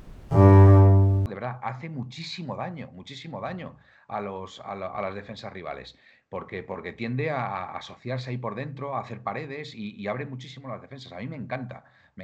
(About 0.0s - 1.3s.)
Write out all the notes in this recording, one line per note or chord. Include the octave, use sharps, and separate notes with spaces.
G2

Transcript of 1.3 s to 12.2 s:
de verdad, hace muchísimo daño, muchísimo daño a, los, a, las defensas rivales, porque, porque tiende a, asociarse ahí por dentro, a hacer paredes y, abre muchísimo las defensas. A mí me encanta, me